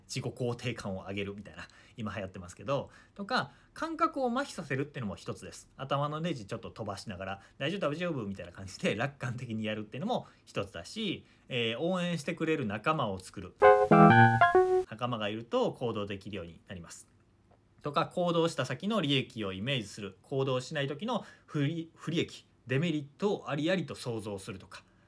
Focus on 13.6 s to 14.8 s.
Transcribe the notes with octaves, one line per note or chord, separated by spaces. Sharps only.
G#4 C5 F#5
E3 G#3 F5 G5 D6 E6
A#2 G5 A5 F#6 G#6
F5 C6 G#6
F#4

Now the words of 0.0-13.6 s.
自己肯定感を上げるみたいな。今流行ってますけど。とか感覚を麻痺させるっていうのも一つです。頭のネジちょっと飛ばしながら大丈夫大丈夫みたいな感じで楽観的にやるっていうのも一つだし、えー、応援してくれる仲間を作る。